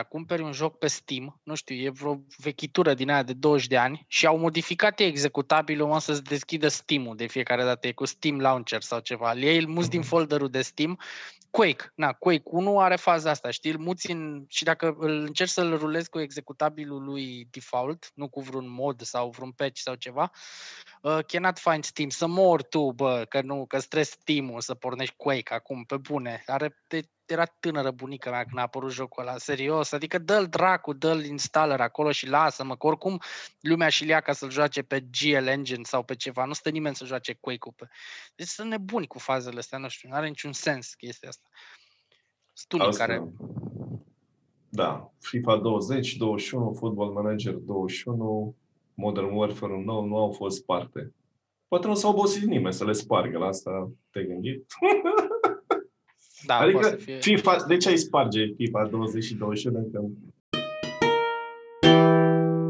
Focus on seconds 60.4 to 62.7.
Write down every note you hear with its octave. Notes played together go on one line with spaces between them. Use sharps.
D#5
B5
A#4
E3 G4 D5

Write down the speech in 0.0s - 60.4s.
Cumperi un joc pe Steam, nu știu, e vreo vechitură din aia de 20 de ani și au modificat ei executabilul o să-ți deschidă Steam-ul de fiecare dată. E cu Steam Launcher sau ceva. Le iei, îl muți din mhm. folderul de Steam. Quake, na, Quake 1 are faza asta, știi? Îl muți în, și dacă îl încerci să-l rulezi cu executabilul lui default, nu cu vreun mod sau vreun patch sau ceva, uh, cannot find Steam, să mor tu, bă, că nu, că stres Steam-ul să pornești Quake acum, pe bune. Are, de, era tânără bunica mea când a apărut jocul ăla, serios, adică dă-l dracu, dă-l installer acolo și lasă-mă, că oricum lumea și lia ca să-l joace pe GL Engine sau pe ceva, nu stă nimeni să joace Quake-ul pe... Deci sunt nebuni cu fazele astea, nu știu, nu are niciun sens chestia asta. Sunt care... Da, FIFA 20, 21, Football Manager 21, Modern Warfare 9 nu au fost parte. Poate nu s-a obosit nimeni să le spargă la asta, te-ai gândit? Da, adică fie... FIFA, de ce ai sparge FIFA 20 și 21? Că...